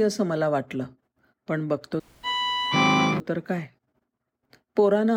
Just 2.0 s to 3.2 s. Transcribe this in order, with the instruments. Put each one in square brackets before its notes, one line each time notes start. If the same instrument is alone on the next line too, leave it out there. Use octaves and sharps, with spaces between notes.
[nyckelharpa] B5
[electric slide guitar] D#3 F#3 G#3 [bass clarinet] C4 [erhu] D6